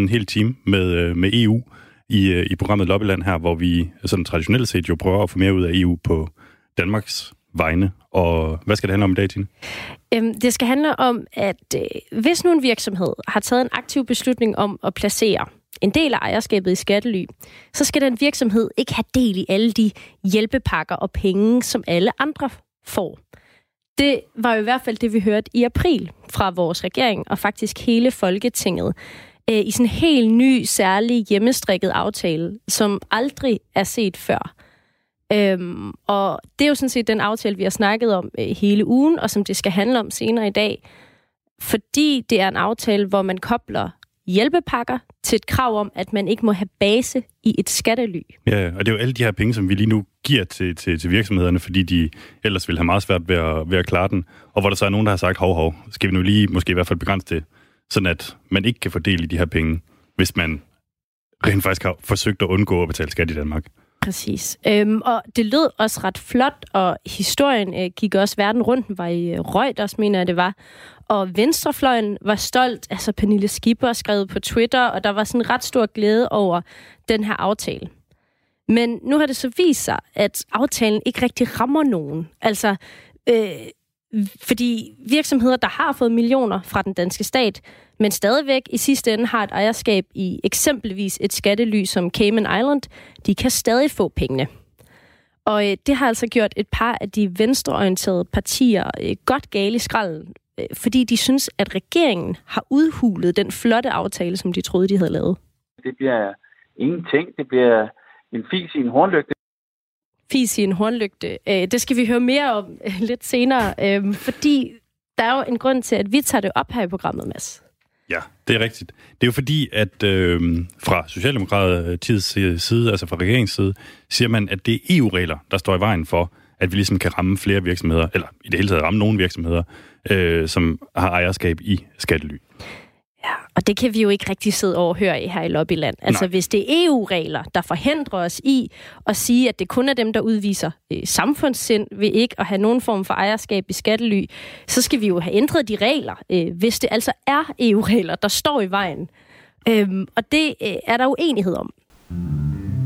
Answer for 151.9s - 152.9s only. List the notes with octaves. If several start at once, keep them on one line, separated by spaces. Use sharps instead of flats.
F2
D2
D2
G2
C3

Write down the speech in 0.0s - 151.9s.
en hel time med, øh, med EU i, øh, i programmet Lobbyland her, hvor vi sådan traditionelt set jo prøver at få mere ud af EU på Danmarks vegne. Og hvad skal det handle om i dag, Tine? Øhm, det skal handle om, at øh, hvis nu en virksomhed har taget en aktiv beslutning om at placere en del af ejerskabet i skattely, så skal den virksomhed ikke have del i alle de hjælpepakker og penge, som alle andre får. Det var jo i hvert fald det, vi hørte i april fra vores regering og faktisk hele Folketinget øh, i sådan en helt ny, særlig hjemmestrikket aftale, som aldrig er set før. Øhm, og det er jo sådan set den aftale, vi har snakket om øh, hele ugen, og som det skal handle om senere i dag. Fordi det er en aftale, hvor man kobler hjælpepakker til et krav om, at man ikke må have base i et skattely. Ja, og det er jo alle de her penge, som vi lige nu giver til, til, til virksomhederne, fordi de ellers vil have meget svært ved at, ved at klare den. Og hvor der så er nogen, der har sagt, hov, hov, skal vi nu lige måske i hvert fald begrænse det, sådan at man ikke kan fordele de her penge, hvis man rent faktisk har forsøgt at undgå at betale skat i Danmark. Præcis. Øhm, og det lød også ret flot, og historien øh, gik også verden rundt. Den var i øh, Reuters, mener jeg, det var. Og Venstrefløjen var stolt. Altså, Pernille Skipper skrev på Twitter, og der var sådan ret stor glæde over den her aftale. Men nu har det så vist sig, at aftalen ikke rigtig rammer nogen. Altså, øh, fordi virksomheder, der har fået millioner fra den danske stat, men stadigvæk i sidste ende har et ejerskab i eksempelvis et skattely som Cayman Island, de kan stadig få pengene. Og øh, det har altså gjort et par af de venstreorienterede partier øh, godt gale i skralden, øh, fordi de synes, at regeringen har udhulet den flotte aftale, som de troede, de havde lavet. Det bliver ingenting. Det bliver en fis i en hornlygte. Fis i en hornlygte. Øh, det skal vi høre mere om øh, lidt senere, øh, fordi der er jo en grund til, at vi tager det op her i programmet, Mads. Det er rigtigt. Det er jo fordi, at øh, fra Socialdemokratiets side, altså fra regeringens side, siger man, at det er EU-regler, der står i vejen for, at vi ligesom kan ramme flere virksomheder, eller i det hele taget ramme nogle virksomheder, øh, som har ejerskab i skattely. Ja, og det kan vi jo ikke rigtig sidde over og høre i her i Lobbyland. Altså, Nej. hvis det er EU-regler, der forhindrer os i at sige, at det kun er dem, der udviser øh, samfundssind ved ikke at have nogen form for ejerskab i skattely, så skal vi jo have ændret de regler, øh, hvis det altså er EU-regler, der står i vejen. Øhm, og det øh, er der uenighed om.